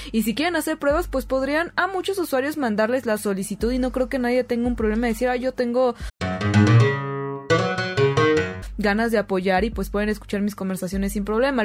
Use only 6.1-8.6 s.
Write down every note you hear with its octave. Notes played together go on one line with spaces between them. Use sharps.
F#2
G#2
G#2
A#2
C#3
E3
F#3
F#3
C#3
D#3
F#2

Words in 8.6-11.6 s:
ganas de apoyar y pues pueden escuchar mis conversaciones sin problema.